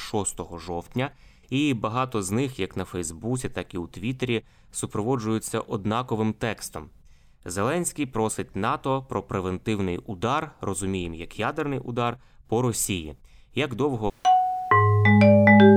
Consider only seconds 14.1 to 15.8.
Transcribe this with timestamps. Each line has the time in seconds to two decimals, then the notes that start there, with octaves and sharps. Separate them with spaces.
14.25 F#5
14.71 G#2
15.05 G#3
15.21 D5
15.47 G#3
15.60 G4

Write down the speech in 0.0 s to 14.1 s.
6 жовтня, і багато з них, як на Фейсбуці, так і у Твіттері, супроводжуються однаковим текстом. Зеленський просить НАТО про превентивний удар, розуміємо, як ядерний удар по Росії. Як довго